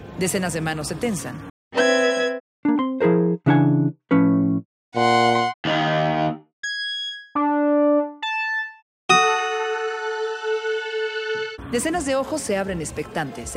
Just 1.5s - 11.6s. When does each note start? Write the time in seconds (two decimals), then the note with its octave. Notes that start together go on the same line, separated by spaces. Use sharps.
1.73 C4 B4 E5 G#6
2.65 A#3 D4
2.79 C4 C6
3.01 F3 E4 G#4 A#4 C5
3.46 C#3 E3 D4 G#4 F#5 G#5
4.11 A2 F3 C#4 B4
4.96 A#2 F#5 C6
5.65 D#2 D#3
6.63 G#6
7.35 D4
8.22 A5
9.10 F#4 A4 D#6 F#6